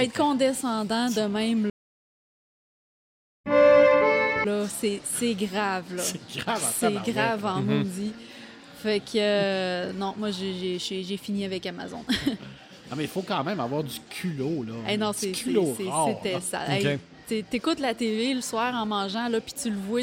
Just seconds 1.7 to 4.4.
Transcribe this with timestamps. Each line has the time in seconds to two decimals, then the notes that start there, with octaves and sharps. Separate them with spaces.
3.48 D4 C5
4.03 A4